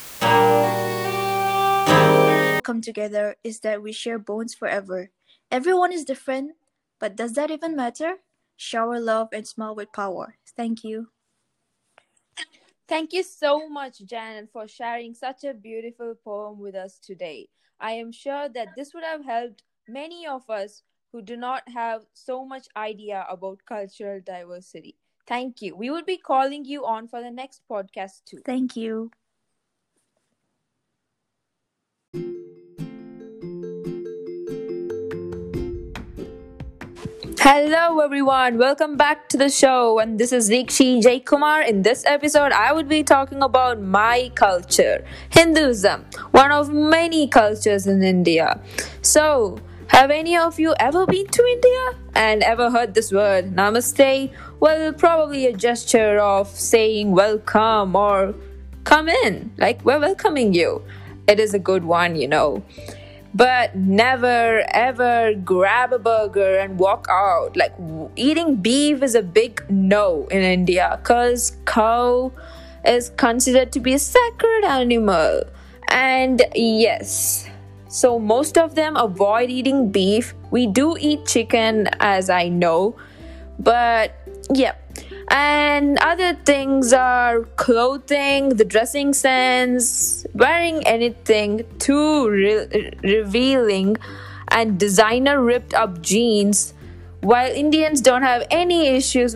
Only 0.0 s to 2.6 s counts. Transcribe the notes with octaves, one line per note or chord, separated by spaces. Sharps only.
A#2 G3 A#3 D4
F#4
G4
G4
G#2 D#3 G3 C4 E4 G4
D#4